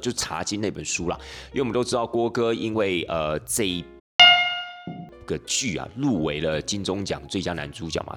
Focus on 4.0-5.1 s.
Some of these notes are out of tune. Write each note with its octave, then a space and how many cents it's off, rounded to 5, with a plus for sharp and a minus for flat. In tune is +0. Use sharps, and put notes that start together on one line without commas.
F5 +30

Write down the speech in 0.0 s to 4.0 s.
就是《茶经》那本书啦。因为我们都知道郭哥，因为呃这一。